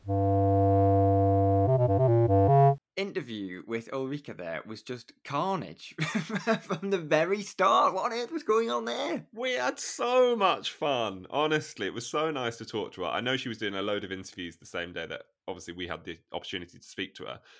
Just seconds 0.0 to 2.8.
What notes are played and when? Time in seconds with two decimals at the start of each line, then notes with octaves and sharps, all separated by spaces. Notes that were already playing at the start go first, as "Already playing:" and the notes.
0.06 G2
1.67 C3
1.78 B2
1.88 G2
1.98 C3
2.08 A#2
2.28 G2
2.48 C#3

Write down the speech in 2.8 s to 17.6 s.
interview with Ulrikke there was just carnage from the very start. What on earth was going on there? We had so much fun. Honestly, it was so nice to talk to her. I know she was doing a load of interviews the same day that obviously we had the opportunity to speak to her.